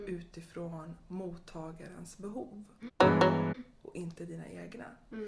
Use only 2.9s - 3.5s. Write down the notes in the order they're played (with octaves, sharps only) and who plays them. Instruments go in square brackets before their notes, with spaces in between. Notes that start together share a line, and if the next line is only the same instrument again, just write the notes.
[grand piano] G2 E3 G#3 B3 [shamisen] F#3
[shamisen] F#3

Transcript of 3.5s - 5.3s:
och inte dina egna.